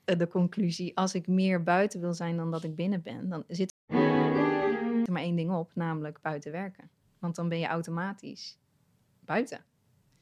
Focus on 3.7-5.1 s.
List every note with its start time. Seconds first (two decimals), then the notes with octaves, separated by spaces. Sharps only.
3.92 D#3 B3 C#4 F#4 G#4 A4
4.31 D4 G4 G#4
4.70 A#3